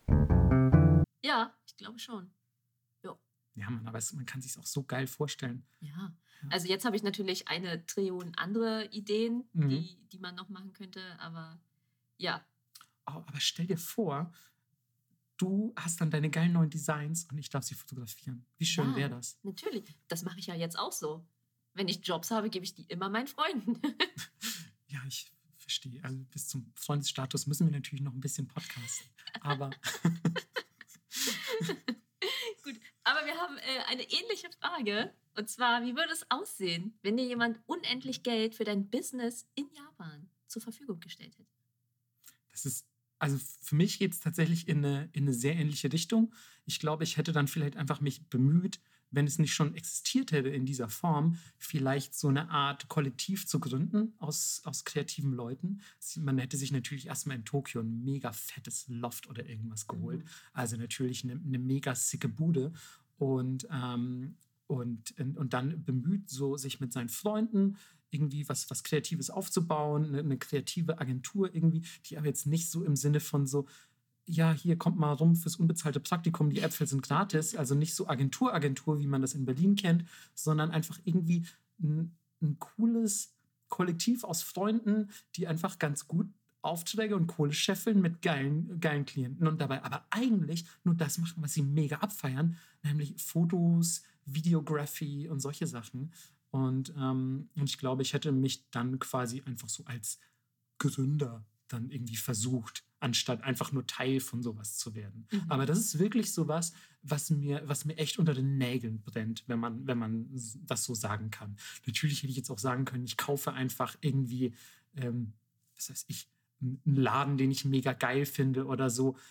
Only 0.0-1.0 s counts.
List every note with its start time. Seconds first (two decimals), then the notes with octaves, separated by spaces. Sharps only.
0.08 E1 D2
0.30 B1 F2
0.51 C3
0.72 F2 D3 E3